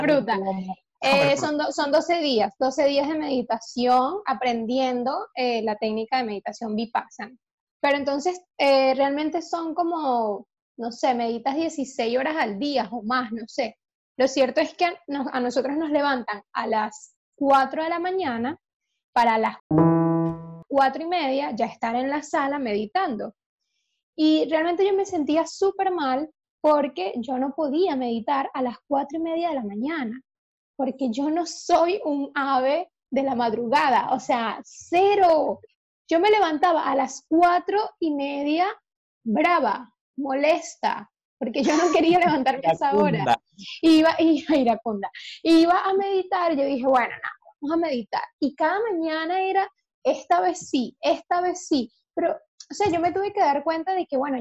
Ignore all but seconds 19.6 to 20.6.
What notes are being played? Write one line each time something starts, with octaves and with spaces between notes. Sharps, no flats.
D#3
E3